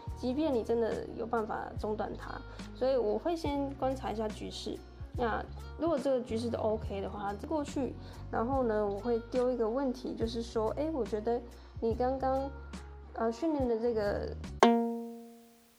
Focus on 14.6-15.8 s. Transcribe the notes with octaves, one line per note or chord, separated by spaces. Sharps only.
A#3